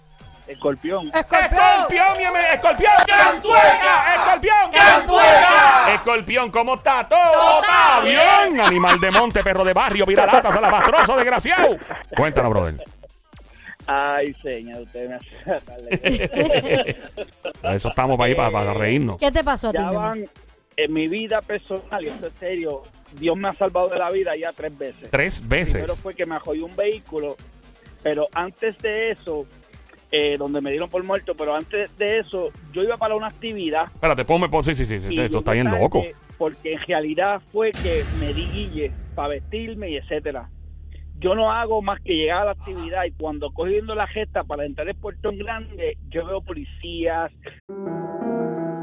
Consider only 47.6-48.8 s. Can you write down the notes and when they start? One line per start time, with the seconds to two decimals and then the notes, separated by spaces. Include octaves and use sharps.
47.69 G3
47.86 E3
48.04 E3
48.21 A#3
48.40 E3
48.57 E3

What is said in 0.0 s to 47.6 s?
Escorpión. ¡Escorpión! ¡Escorpión, mi amigo! ¡Escorpión! ¡Cantueca! ¡Escorpión! ¡Cantueca! ¡Escorpión! ¿Cómo está? ¡Todo está bien! Animal de monte, perro de barrio, viralata, salabastroso, desgraciado. Cuéntanos, brother. Ay, señor, usted me hace eso estamos para ahí, para, para reírnos. ¿Qué te pasó a ti, ya van en mi vida personal, y esto es serio, Dios me ha salvado de la vida ya tres veces. Tres Primero veces. fue que me jodió un vehículo, pero antes de eso, eh, donde me dieron por muerto, pero antes de eso, yo iba para una actividad. Espérate, ponme, pon, sí, sí, sí, sí, y eso está bien loco. Porque en realidad fue que me di guille para vestirme y etcétera. Yo no hago más que llegar a la actividad y cuando cogiendo la gesta para entrar en Puerto Grande, yo veo policías,